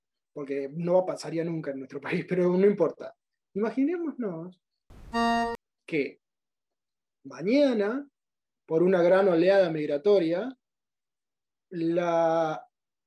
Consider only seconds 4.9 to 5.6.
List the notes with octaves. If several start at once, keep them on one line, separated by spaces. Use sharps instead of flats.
A#3 A#5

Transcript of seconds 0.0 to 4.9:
porque no pasaría nunca en nuestro país, pero no importa. Imaginémonos